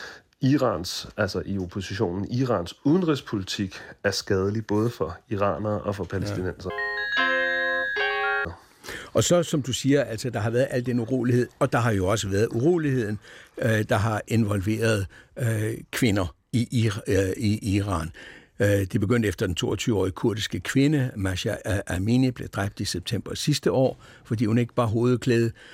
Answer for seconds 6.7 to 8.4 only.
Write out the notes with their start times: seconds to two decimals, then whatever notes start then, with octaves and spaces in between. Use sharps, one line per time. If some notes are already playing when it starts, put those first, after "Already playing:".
Already playing: G#4 C5 F5 G#5
6.78 A#6
6.97 G#6
7.12 G#6
7.17 C4 F4 C5 G6
7.96 G#4 C#5 G5 C#6
8.10 C#6
8.23 F6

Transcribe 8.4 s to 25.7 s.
Ja. Og så, som du siger, altså, der har været al den urolighed, og der har jo også været uroligheden, øh, der har involveret øh, kvinder i, i, øh, i Iran. Øh, det begyndte efter den 22-årige kurdiske kvinde, Masha Amini, blev dræbt i september sidste år, fordi hun ikke var hovedklæde,